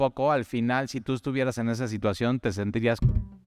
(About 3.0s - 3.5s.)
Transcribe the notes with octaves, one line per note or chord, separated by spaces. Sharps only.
A#2
G#2
G3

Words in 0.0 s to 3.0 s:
poco, al final, si tú estuvieras en esa situación, te sentirías